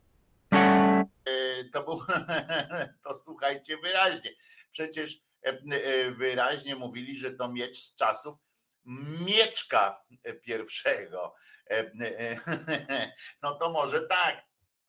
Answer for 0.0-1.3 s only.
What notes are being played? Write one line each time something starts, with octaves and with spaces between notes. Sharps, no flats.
G3 A3 C#4 A4 C#5 F#5